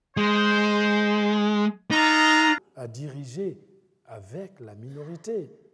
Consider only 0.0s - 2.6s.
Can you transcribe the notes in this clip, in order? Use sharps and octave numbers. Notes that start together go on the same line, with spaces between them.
G#3 C5
D4 D#4 F4 A#5